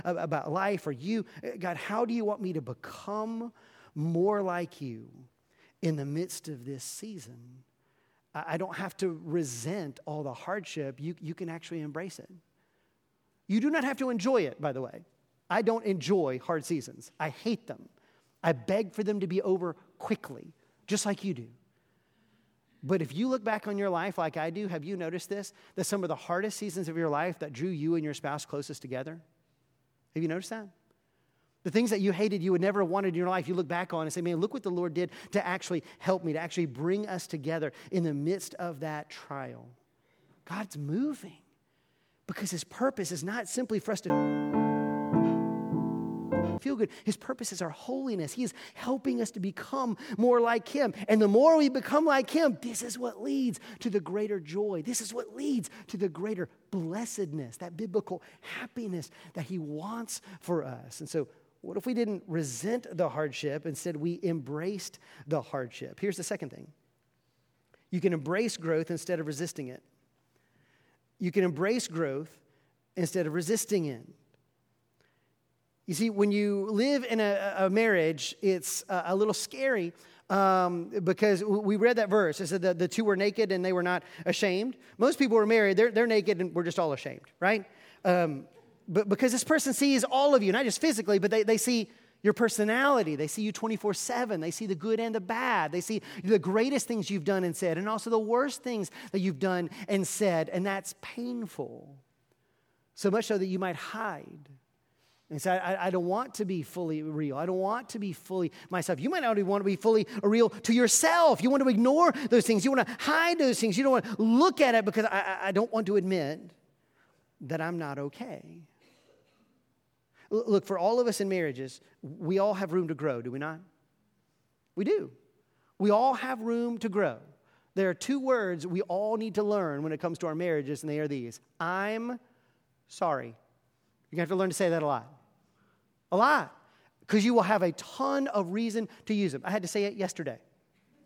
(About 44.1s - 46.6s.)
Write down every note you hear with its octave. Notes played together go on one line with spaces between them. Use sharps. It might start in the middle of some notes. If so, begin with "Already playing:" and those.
Already playing: D3 A3 D4 C5
D3 A3 D4
C3 E3 A3 E4
C3 E3 A3 E4
G2 F3 A3 E4 C5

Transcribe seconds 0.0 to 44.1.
uh, about life or you? Uh, God, how do you want me to become more like you in the midst of this season? I, I don't have to resent all the hardship. You, you can actually embrace it. You do not have to enjoy it, by the way. I don't enjoy hard seasons. I hate them. I beg for them to be over quickly, just like you do. But if you look back on your life like I do, have you noticed this? That some of the hardest seasons of your life that drew you and your spouse closest together? Have you noticed that? The things that you hated, you would never have wanted in your life, you look back on and say, man, look what the Lord did to actually help me, to actually bring us together in the midst of that trial. God's moving. Because his purpose is not simply for us to